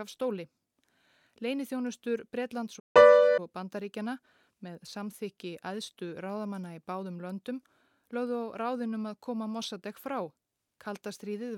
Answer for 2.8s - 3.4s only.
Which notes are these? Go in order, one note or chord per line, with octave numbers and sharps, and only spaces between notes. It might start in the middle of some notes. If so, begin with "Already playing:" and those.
B4 D5